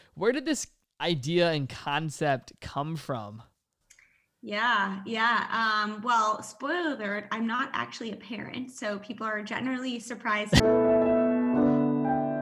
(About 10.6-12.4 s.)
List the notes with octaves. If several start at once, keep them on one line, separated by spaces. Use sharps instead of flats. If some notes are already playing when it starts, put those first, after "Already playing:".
Already playing: B2 A3 E4 A4
B4
E5
E5
D3 B3 D4
G5